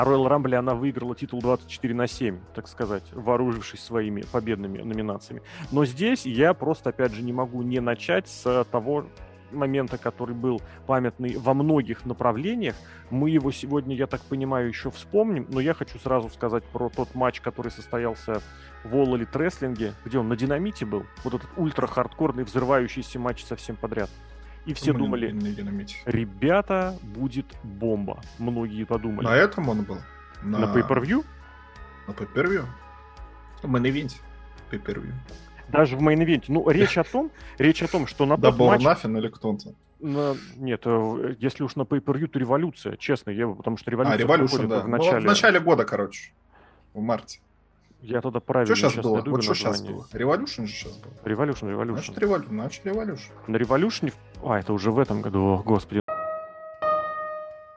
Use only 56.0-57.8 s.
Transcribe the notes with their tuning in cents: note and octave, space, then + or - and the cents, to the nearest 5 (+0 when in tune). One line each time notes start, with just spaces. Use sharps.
D#5 +35
D#5 -15